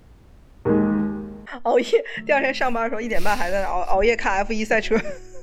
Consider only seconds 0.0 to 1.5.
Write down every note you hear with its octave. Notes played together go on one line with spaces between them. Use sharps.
D#2 D#3 G#3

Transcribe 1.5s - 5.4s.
熬夜，第二天上班的时候一点半还在熬熬夜看 F 一赛车，